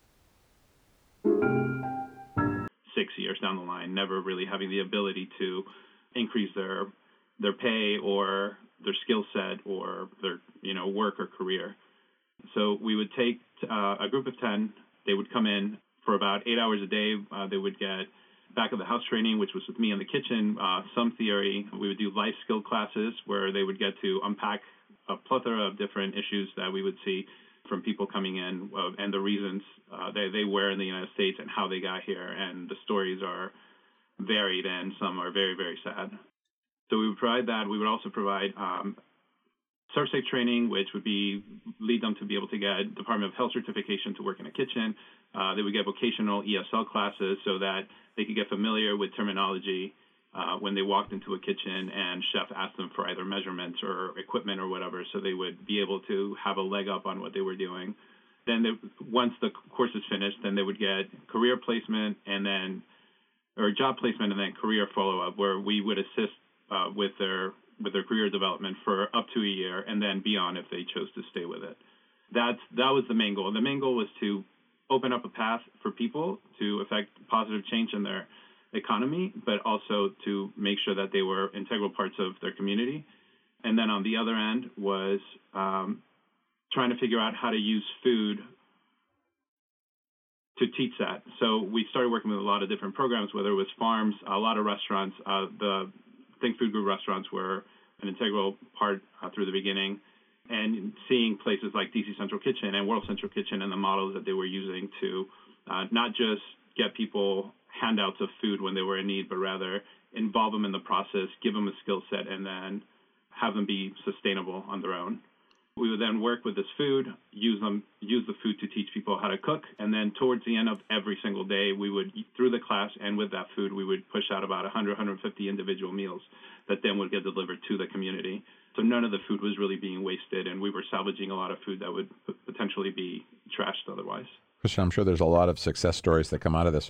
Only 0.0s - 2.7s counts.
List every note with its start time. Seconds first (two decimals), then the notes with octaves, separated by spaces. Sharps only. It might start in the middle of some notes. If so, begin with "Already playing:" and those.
1.24 G#3 A3 D4 F4 F#4 G#4
1.42 C3 G5 F6 D7
1.83 G5
2.36 A#1 G2 A#5 E6 G#6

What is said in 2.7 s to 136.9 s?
six years down the line, never really having the ability to increase their their pay or their skill set or their you know work or career. So we would take uh, a group of ten. They would come in for about eight hours a day. Uh, they would get back of the house training, which was with me in the kitchen, uh, some theory. We would do life skill classes where they would get to unpack a plethora of different issues that we would see from people coming in uh, and the reasons uh, they, they were in the United States and how they got here. And the stories are varied and some are very, very sad. So we would provide that. We would also provide um, ServSafe training, which would be lead them to be able to get Department of Health certification to work in a kitchen. Uh, they would get vocational ESL classes so that they could get familiar with terminology uh, when they walked into a kitchen and chef asked them for either measurements or equipment or whatever, so they would be able to have a leg up on what they were doing. Then they, once the course is finished, then they would get career placement and then or job placement and then career follow up, where we would assist uh, with their with their career development for up to a year and then beyond if they chose to stay with it. That's that was the main goal. The main goal was to open up a path for people to affect positive change in their economy, but also to make sure that they were integral parts of their community. And then on the other end was um, trying to figure out how to use food to teach that. So we started working with a lot of different programs, whether it was farms, a lot of restaurants. Uh, the Think Food Group restaurants were an integral part uh, through the beginning. And seeing places like DC Central Kitchen and World Central Kitchen and the models that they were using to uh, not just get people handouts of food when they were in need, but rather involve them in the process, give them a skill set, and then have them be sustainable on their own. We would then work with this food, use them, use the food to teach people how to cook, and then towards the end of every single day, we would through the class and with that food, we would push out about 100, 150 individual meals that then would get delivered to the community. So none of the food was really being wasted, and we were salvaging a lot of food that would potentially be trashed otherwise. Christian, I'm sure there's a lot of success stories that come out of this.